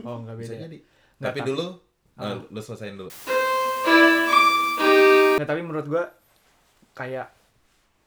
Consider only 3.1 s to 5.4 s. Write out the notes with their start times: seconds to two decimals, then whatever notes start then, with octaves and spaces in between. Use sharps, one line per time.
3.27 C5
3.85 E4 D5
4.27 D6
4.77 D#4 G4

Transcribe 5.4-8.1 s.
Nggak, tapi menurut gue kayak